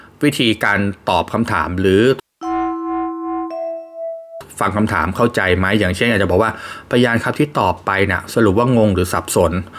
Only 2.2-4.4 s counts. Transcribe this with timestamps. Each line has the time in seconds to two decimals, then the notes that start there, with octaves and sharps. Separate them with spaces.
2.41 E4 F#5 C6
3.51 E5